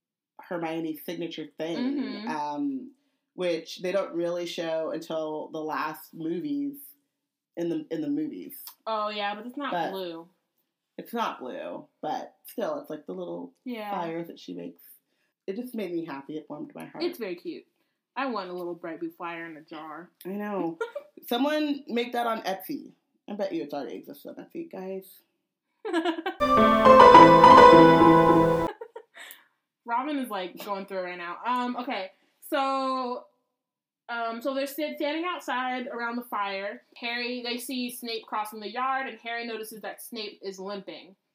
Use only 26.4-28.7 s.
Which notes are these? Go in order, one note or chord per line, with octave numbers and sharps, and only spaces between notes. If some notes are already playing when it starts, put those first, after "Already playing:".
Already playing: C4 D5 D6
A3
A3 C5 C6
B4 B5
E3 B4 B5
C4 B5
C6
B4 B5
E3
E3
E3